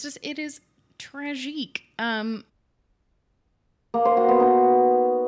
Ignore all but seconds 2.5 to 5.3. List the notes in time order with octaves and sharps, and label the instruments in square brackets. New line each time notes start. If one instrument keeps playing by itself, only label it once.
[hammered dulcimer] A#3
C5
F#4
B3
D#4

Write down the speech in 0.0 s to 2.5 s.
just it is tragique um